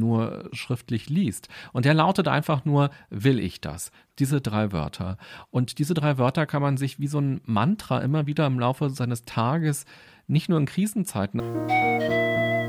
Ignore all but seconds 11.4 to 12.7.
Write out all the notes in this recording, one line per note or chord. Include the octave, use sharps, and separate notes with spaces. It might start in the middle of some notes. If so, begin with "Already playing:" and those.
Already playing: A#2
D#4
F#5
A#3
D#5
A#2 E5
A#2